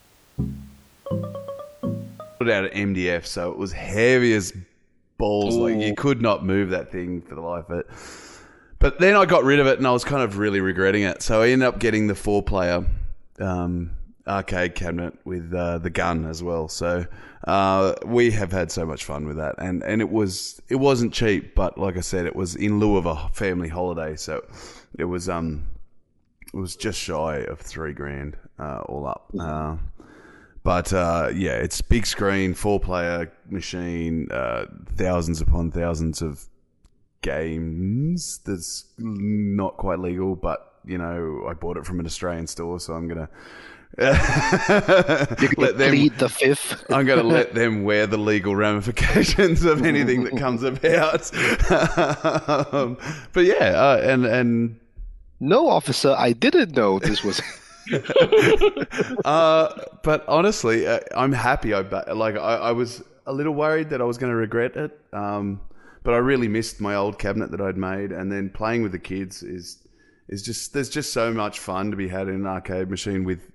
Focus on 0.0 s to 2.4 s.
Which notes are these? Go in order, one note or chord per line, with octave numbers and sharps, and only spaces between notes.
C#2 C3 F3 G#3
C#5
G#2 E3 G3 C5
D5
C#5
C#5
D5
A2 E3 G3 B3 C#5
D#5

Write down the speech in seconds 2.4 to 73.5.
it out of MDF, so it was heavy as balls. Like you could not move that thing for the life of it. But then I got rid of it and I was kind of really regretting it. So I ended up getting the four player um, arcade cabinet with uh, the gun as well. So uh, we have had so much fun with that, and and it was it wasn't cheap, but like I said, it was in lieu of a family holiday, so it was um it was just shy of three grand uh, all up. Uh, but uh, yeah, it's big screen, four player machine, uh, thousands upon thousands of games. That's not quite legal, but you know, I bought it from an Australian store, so I'm gonna let them. Plead the fifth. I'm going to let them wear the legal ramifications of anything that comes about. um, but yeah, uh, and and No, officer, I didn't know this was. uh, but honestly, uh, I'm happy. I ba- like. I, I was a little worried that I was going to regret it. Um, but I really missed my old cabinet that I'd made, and then playing with the kids is is just there's just so much fun to be had in an arcade machine with